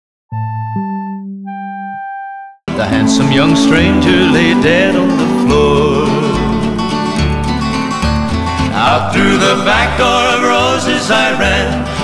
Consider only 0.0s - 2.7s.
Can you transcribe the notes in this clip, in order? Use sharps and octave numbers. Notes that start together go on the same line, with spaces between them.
A2 A5
G3
G5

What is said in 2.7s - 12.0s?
The handsome young stranger lay dead on the floor. Out through the back door of roses I ran,